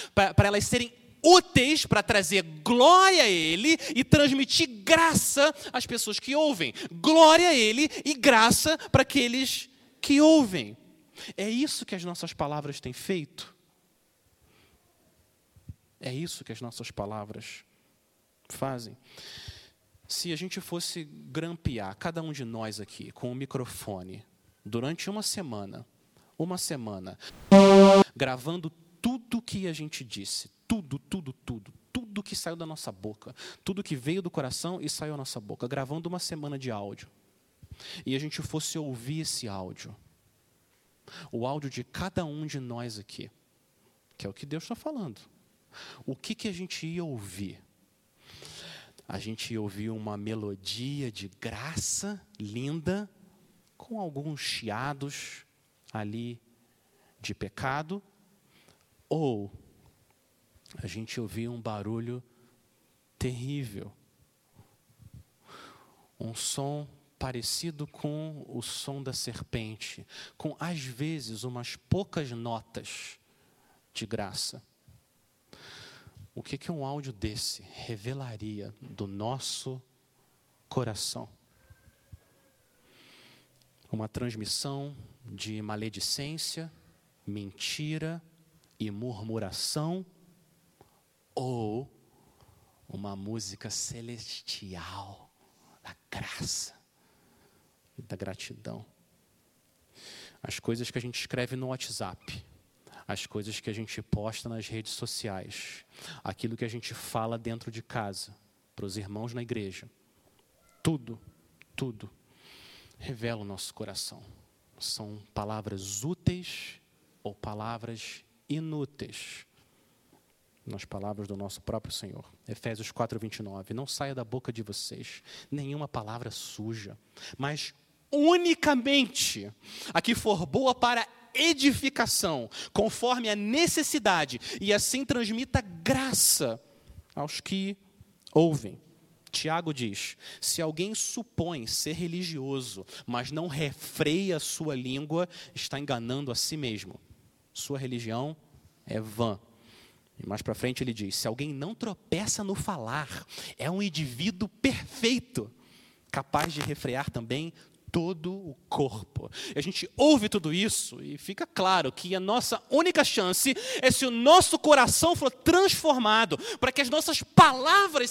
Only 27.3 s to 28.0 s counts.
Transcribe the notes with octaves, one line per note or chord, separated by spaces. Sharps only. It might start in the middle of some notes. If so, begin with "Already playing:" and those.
G3